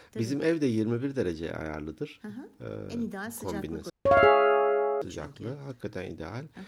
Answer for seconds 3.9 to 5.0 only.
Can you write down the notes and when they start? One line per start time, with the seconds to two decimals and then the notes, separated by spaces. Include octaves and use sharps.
4.05 C#5
4.11 F5
4.17 E5
4.23 G#4